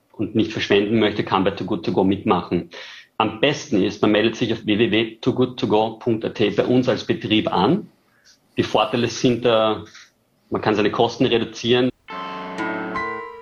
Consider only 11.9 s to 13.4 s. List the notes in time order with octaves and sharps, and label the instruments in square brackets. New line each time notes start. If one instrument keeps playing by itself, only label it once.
[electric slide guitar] F#2 A4 [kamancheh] C6
[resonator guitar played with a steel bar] A2 [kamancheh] D4 D#4
[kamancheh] A#4 B5 [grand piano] C6 B6